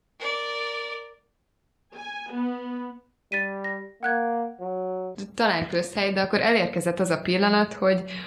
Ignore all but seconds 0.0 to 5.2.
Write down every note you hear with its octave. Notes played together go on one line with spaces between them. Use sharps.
A#4 D5
G#5
B3
G3 A6 B6 D#7
A#6
A#3 F#5 F#6 G#6
F#3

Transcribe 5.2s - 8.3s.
talán közhely, de akkor elérkezett az a pillanat, hogy